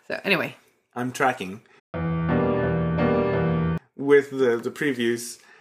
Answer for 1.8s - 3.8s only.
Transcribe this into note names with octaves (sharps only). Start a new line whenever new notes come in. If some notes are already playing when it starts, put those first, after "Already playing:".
E2
B2 G3 A#3 D4
E2
B2 G3 A#3 D4
E2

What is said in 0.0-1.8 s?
So anyway, I'm tracking